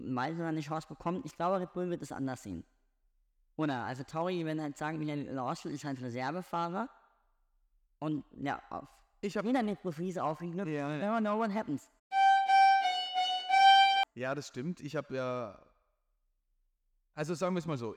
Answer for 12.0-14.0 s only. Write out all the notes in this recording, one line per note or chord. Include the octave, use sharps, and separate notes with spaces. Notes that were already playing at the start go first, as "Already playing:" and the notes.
G5
G5
F#5
F#5
G5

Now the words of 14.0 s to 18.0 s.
Ja, das stimmt. Ich habe ja. Also sagen wir es mal so.